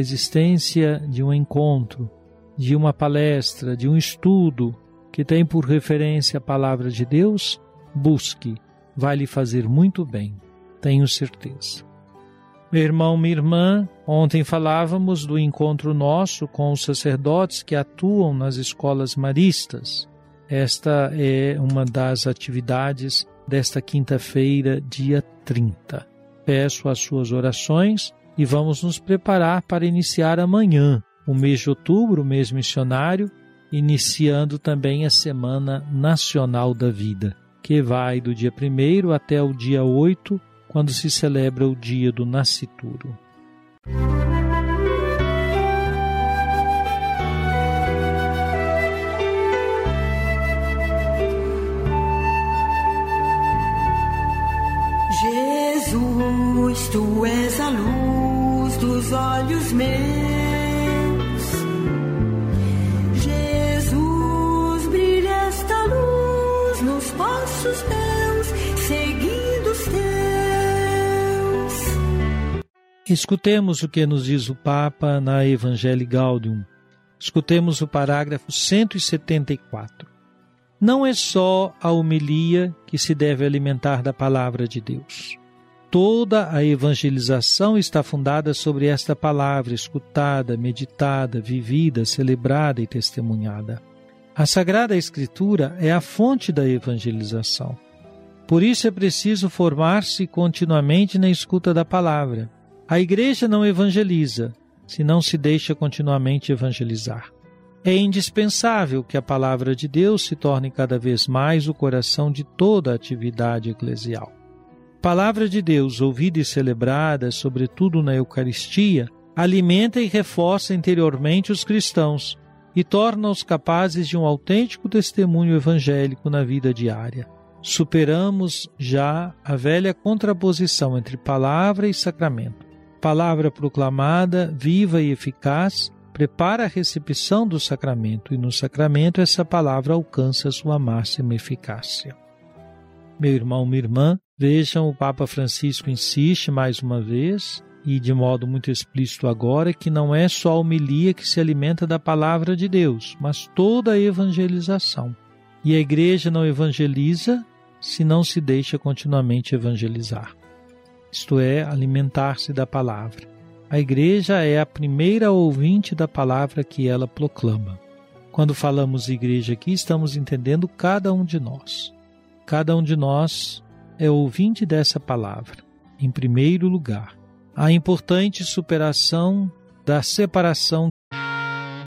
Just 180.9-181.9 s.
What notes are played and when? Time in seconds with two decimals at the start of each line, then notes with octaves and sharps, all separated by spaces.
181.12 C#3 A#4